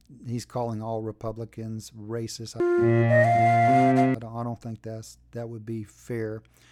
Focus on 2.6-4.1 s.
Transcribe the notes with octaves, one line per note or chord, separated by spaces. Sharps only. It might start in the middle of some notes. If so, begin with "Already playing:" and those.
Already playing: F4
A#2
D#5
F5
A#2
C3
F5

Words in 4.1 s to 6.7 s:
I don't. I don't think that's that would be fair.